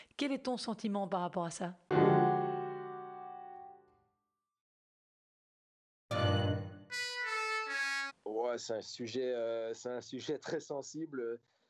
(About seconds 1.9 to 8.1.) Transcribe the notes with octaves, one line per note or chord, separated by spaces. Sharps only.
D3 F3 G#3 F#4 G4
G2 A#2 D#3 F4 D5 F#6
B4
A4
C#4